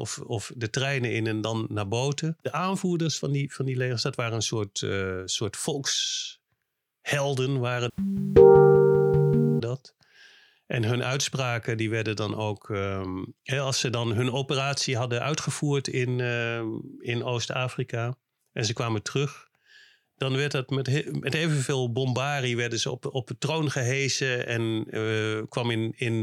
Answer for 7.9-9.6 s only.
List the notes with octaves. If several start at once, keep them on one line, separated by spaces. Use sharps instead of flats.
G3
D3
D3 G4 A#4
D3
D3
D3
D3
A#3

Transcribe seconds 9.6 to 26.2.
dat. En hun uitspraken die werden dan ook, um, als ze dan hun operatie hadden uitgevoerd in, in Oost-Afrika en ze kwamen terug dan werd dat met, evenveel bombarie werden ze op, op de troon gehesen en uh, kwam in, in